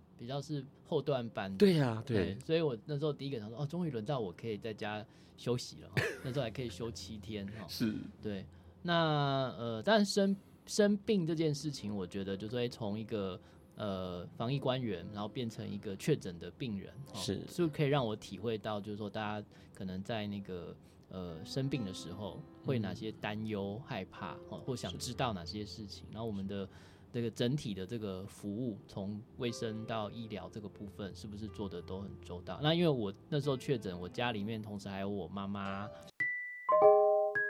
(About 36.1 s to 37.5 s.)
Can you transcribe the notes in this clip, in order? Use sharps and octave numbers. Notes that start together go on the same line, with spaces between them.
B6
D#5 C6
G#4 D#5 G5
G#6